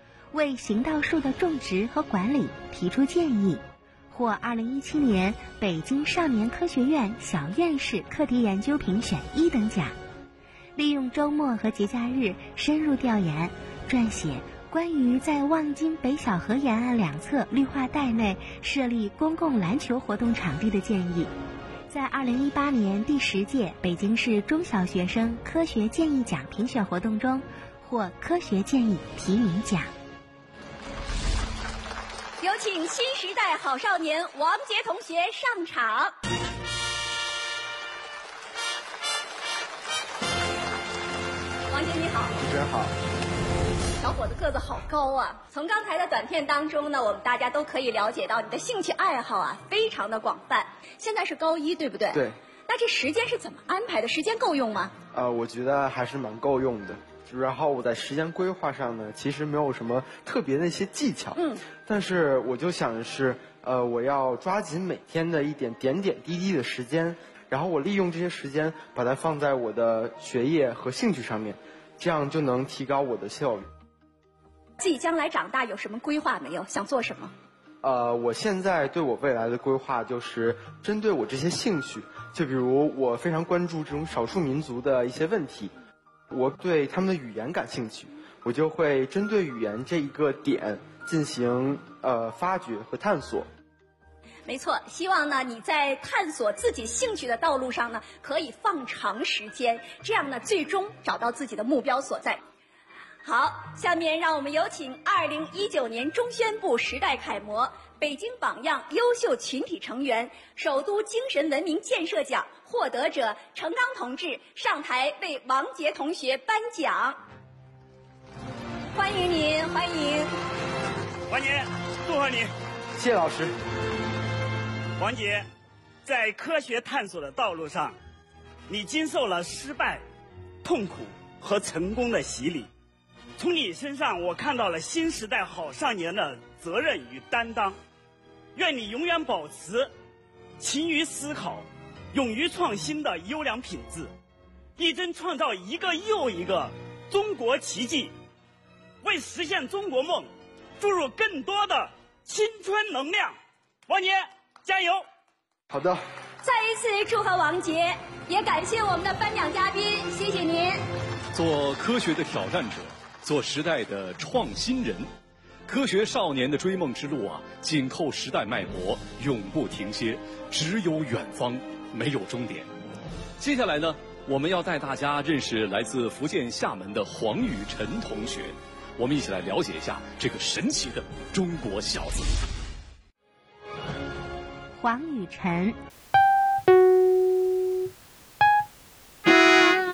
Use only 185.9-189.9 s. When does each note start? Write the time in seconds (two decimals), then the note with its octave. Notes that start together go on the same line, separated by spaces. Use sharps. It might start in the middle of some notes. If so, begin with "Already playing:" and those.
186.14 G5
186.68 F#4
188.41 G#5
189.26 G#3 E4 F#4 G#4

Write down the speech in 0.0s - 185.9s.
为行道树的种植和管理提出建议，获2017年北京少年科学院小院士课题研究评选一等奖。利用周末和节假日深入调研，撰写。关于在望京北小河沿岸两侧绿化带内设立公共篮球活动场地的建议，在二零一八年第十届北京市中小学生科学建议奖评选活动中获科学建议提名奖。有请新时代好少年王杰同学上场。王杰你好，主持人好。小伙子个子好高啊！从刚才的短片当中呢，我们大家都可以了解到你的兴趣爱好啊，非常的广泛。现在是高一，对不对？对。那这时间是怎么安排的？时间够用吗？呃，我觉得还是蛮够用的。然后我在时间规划上呢，其实没有什么特别的一些技巧。嗯。但是我就想的是，呃，我要抓紧每天的一点点点滴滴的时间，然后我利用这些时间，把它放在我的学业和兴趣上面，这样就能提高我的效率。自己将来长大有什么规划没有？想做什么？呃，我现在对我未来的规划就是针对我这些兴趣，就比如我非常关注这种少数民族的一些问题，我对他们的语言感兴趣，我就会针对语言这一个点进行呃发掘和探索。没错，希望呢你在探索自己兴趣的道路上呢可以放长时间，这样呢最终找到自己的目标所在。好，下面让我们有请二零一九年中宣部时代楷模、北京榜样优秀群体成员、首都精神文明建设奖获得者程刚同志上台为王杰同学颁奖。欢迎您，欢迎，王杰，祝贺你！谢谢老师。王杰，在科学探索的道路上，你经受了失败、痛苦和成功的洗礼。从你身上，我看到了新时代好少年的责任与担当。愿你永远保持勤于思考、勇于创新的优良品质，力争创造一个又一个中国奇迹，为实现中国梦注入更多的青春能量。王杰，加油！好的。再一次祝贺王杰，也感谢我们的颁奖嘉宾，谢谢您。做科学的挑战者。做时代的创新人，科学少年的追梦之路啊，紧扣时代脉搏，永不停歇，只有远方，没有终点。接下来呢，我们要带大家认识来自福建厦门的黄雨晨同学，我们一起来了解一下这个神奇的中国小子。黄雨晨